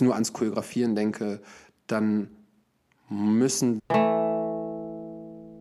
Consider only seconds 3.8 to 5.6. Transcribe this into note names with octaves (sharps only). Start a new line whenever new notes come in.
E3 A3